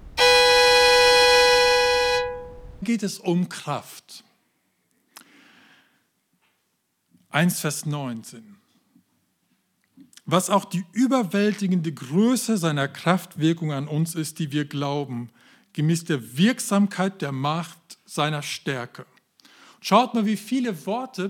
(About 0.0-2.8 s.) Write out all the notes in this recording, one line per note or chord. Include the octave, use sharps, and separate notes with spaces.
B4 G#5